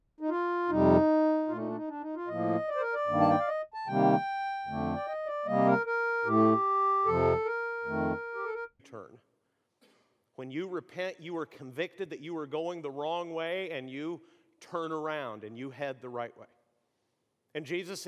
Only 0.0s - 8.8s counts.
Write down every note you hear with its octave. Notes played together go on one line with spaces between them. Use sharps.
D#4
F4
F2 C3 G3 D#4
A#2 A3 F4
D#4
D4
D#4
D4
D#4
F4
A2 F3 A#3 D#5
D5
C5
A#4
D5
G2 D#3 A#3
A5
G5
F5
D#5
A5
C3 D#3 G3 A#3 G5
F2 D3 A3
D5
D#5
D5
C3 G3 A#3 D#5
A#4
A#4
A2 A3 G4
F2 C3 F3 A4
A#4
F2 D#3 A3
G4
A4
A#4